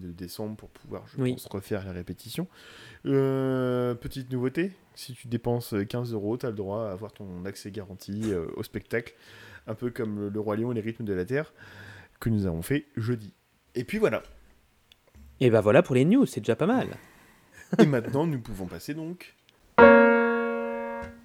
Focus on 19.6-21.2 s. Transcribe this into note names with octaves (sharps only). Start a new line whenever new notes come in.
A#3 C#5